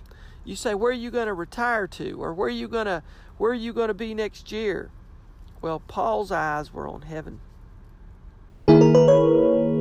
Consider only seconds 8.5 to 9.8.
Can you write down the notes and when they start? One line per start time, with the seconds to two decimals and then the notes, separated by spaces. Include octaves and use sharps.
8.68 D#3 A#3 E4 G#4
8.81 A#4
8.95 B4
9.08 C#5